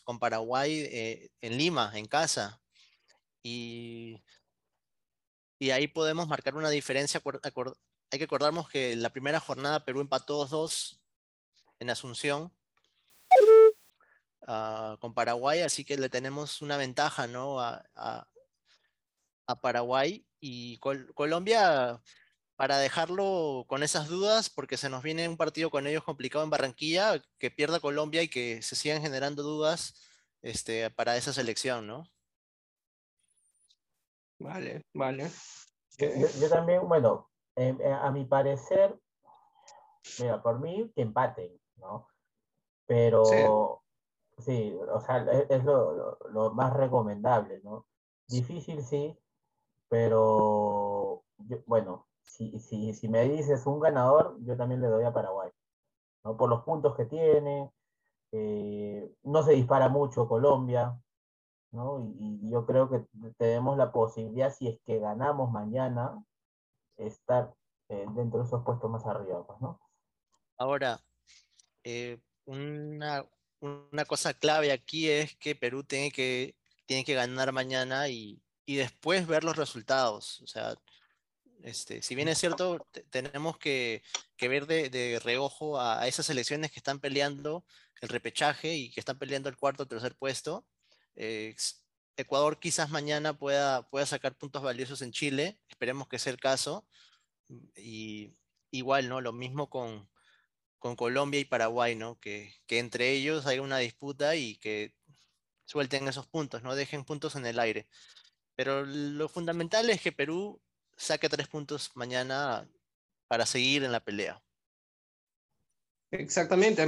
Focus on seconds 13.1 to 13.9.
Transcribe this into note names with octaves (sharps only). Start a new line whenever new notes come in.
F#5
C5
G#4
A4